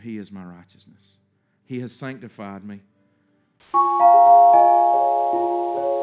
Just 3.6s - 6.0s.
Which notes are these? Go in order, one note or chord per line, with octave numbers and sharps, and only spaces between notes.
F4 G#5 C#6
F5 A#5
G#4 C#5
F5 A#5
F4 D#5 G#5
G#4 C#5
F4
G#4 C#5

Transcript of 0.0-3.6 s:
He is my righteousness. He has sanctified me.